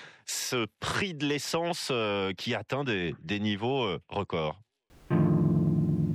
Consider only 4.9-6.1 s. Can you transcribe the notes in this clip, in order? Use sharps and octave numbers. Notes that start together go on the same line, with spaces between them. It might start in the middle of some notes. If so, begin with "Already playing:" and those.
F2 A2 D3 D#3 F3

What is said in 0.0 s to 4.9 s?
ce prix de l'essence euh, qui atteint des, niveaux records?